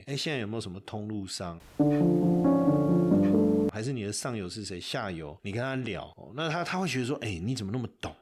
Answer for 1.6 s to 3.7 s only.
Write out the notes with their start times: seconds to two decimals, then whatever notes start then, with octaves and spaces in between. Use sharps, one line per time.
1.79 D3
2.00 F3
2.22 F3
2.44 C#4
2.67 D3
2.89 F3
3.11 G2
3.33 A3